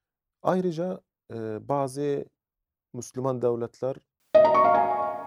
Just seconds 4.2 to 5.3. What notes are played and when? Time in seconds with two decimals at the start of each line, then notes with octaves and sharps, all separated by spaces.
4.35 D#5
4.45 A#5
4.55 C#6
4.64 F5
4.74 G#5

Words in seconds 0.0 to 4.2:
Ayrıca e, bazı Müslüman devletler